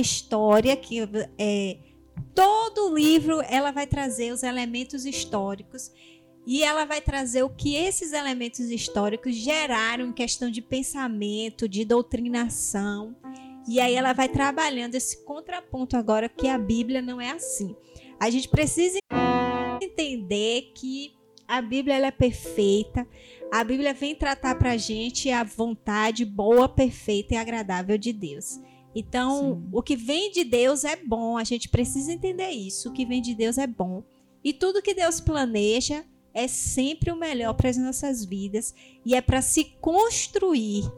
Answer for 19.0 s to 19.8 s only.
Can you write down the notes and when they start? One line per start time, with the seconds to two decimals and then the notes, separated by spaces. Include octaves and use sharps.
19.12 E2 C3 F3 B3